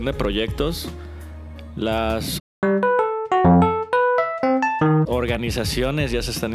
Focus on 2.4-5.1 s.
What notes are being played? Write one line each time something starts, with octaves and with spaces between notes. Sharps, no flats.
G3
B4
A4
F#4
F2
A4
B4
E5
C4
A5
D#3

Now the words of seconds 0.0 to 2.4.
de proyectos, las